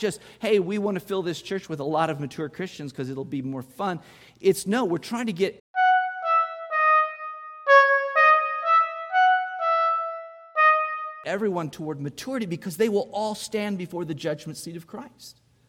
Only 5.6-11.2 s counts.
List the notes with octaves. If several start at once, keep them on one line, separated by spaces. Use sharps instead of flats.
F#5
E5
D#5
C#5
D#5
E5
F#5
E5
D#5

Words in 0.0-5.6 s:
just, hey, we want to fill this church with a lot of mature Christians because it'll be more fun. It's no, we're trying to get